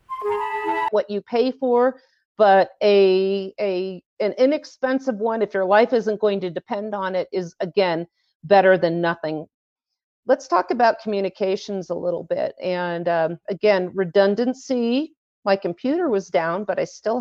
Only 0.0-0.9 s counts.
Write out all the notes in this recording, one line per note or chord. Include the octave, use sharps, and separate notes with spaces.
C6
C#6
G#4 A#5 C6
A5 B5
E4